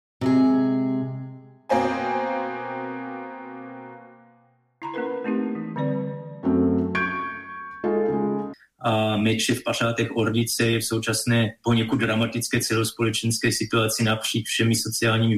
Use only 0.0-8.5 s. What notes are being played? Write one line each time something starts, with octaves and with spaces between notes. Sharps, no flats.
C3 G#3 G#4
B2 A#3 C4 C5 G#5
E4 A#5 B5
A#3 C#4 E4 A#4 B4
A3 C4 D#4 G4
E3
D3 G3 C4 B4 D5
F#2 F#3 A3 C4
C#6 G6 G#6 D7
G#3 D#4 F4 A4
C#3 G#3